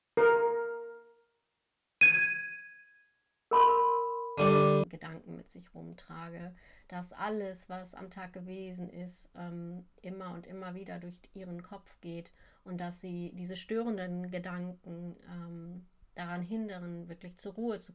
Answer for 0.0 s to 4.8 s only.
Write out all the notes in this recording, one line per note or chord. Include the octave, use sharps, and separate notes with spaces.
A#4
G#6 D#7
A#4 B5 C6
D3 G3 D5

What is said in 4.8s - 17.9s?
Gedanken mit sich rumtrage, dass alles, was am Tag gewesen ist, ähm, immer und immer wieder durch ihren Kopf geht und dass sie diese störenden Gedanken ähm, daran hindern, wirklich zur Ruhe zu